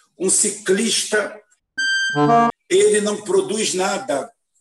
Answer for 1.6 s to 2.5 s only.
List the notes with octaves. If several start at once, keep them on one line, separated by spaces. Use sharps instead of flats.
G6
D3
A#3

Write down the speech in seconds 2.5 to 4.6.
ele não produz nada,